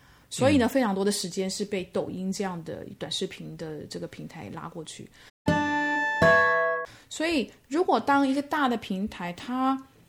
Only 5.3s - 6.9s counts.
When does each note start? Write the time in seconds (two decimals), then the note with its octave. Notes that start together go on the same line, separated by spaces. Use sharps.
5.48 D4 A5
6.22 B4 E5 C#6 G#6